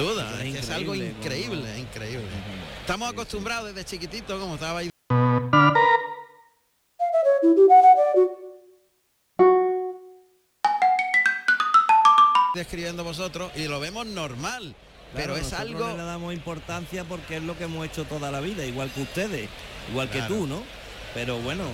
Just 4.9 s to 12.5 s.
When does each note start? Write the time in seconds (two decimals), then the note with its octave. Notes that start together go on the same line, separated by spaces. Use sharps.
5.10 B2
5.53 D3 D4 B5 F6
5.75 A#4 B4 A#5
7.00 F5
7.12 E5
7.24 C#5
7.42 E4
7.56 G4
7.69 F#5
7.82 F#5
7.96 D5
8.15 F#4
9.39 F#4
10.65 G#5
10.82 F#5
10.99 C#7
11.14 B6
11.26 G6
11.48 F#6
11.60 D#6
11.74 E6
11.89 A5
12.05 D6
12.18 D6
12.35 B5